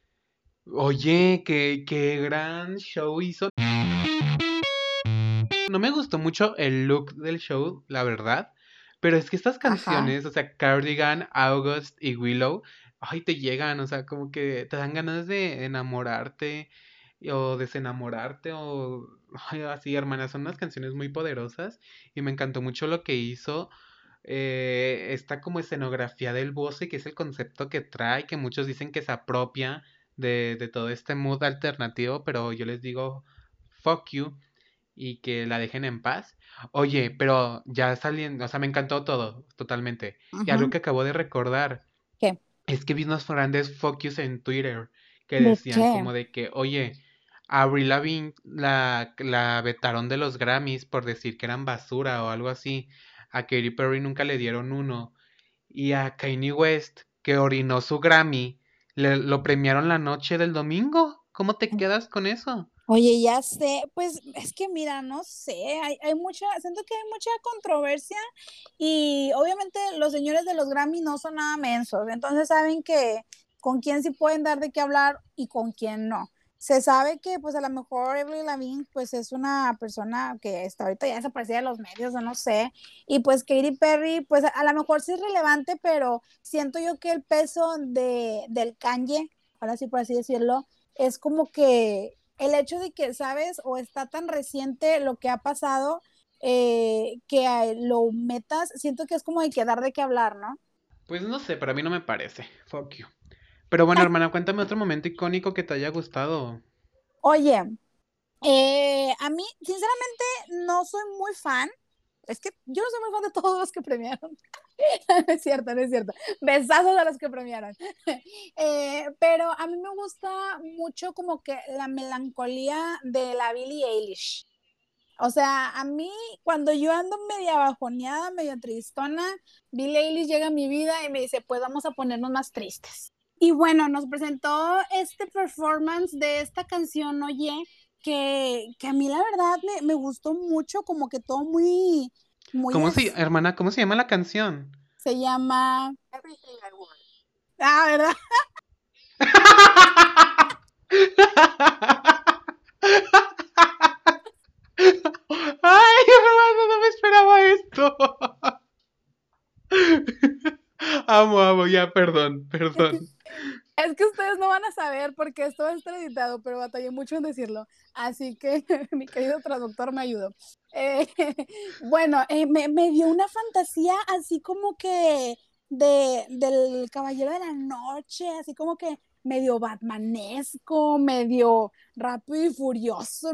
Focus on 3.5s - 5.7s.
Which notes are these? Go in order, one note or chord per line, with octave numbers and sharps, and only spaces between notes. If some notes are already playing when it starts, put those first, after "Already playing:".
A#2
F2
D#4
D2
E4
C#5
A2
G4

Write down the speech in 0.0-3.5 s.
Oye, qué, qué gran show hizo.